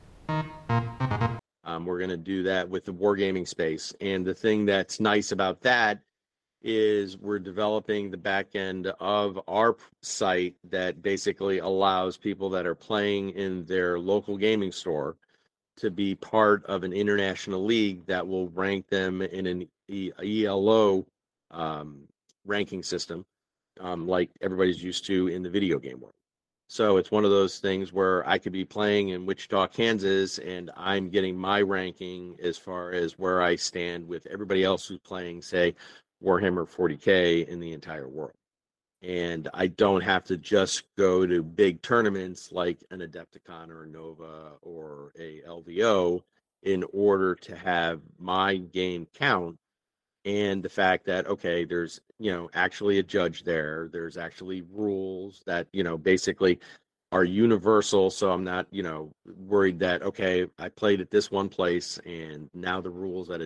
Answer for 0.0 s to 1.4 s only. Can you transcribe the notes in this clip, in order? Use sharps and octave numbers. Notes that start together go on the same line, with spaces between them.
D#3
A#2
C3
G#2
A#2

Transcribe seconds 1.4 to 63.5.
Um, we're going to do that with the wargaming space. And the thing that's nice about that is we're developing the back end of our site that basically allows people that are playing in their local gaming store to be part of an international league that will rank them in an ELO um, ranking system, um, like everybody's used to in the video game world. So it's one of those things where I could be playing in Wichita, Kansas, and I'm getting my ranking as far as where I stand with everybody else who's playing, say, Warhammer 40K in the entire world. And I don't have to just go to big tournaments like an Adepticon or a Nova or a LVO in order to have my game count and the fact that okay there's you know actually a judge there there's actually rules that you know basically are universal so i'm not you know worried that okay i played at this one place and now the rules at a